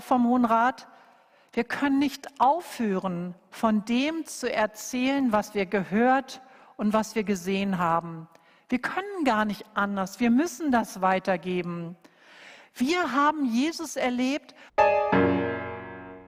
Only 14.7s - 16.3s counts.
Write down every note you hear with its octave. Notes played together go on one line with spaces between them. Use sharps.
G#4 D5 D#5 G#5 A5
F#2 A#2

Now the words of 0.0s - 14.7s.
vom Hohen Rat, wir können nicht aufhören, von dem zu erzählen, was wir gehört und was wir gesehen haben. Wir können gar nicht anders. Wir müssen das weitergeben. Wir haben Jesus erlebt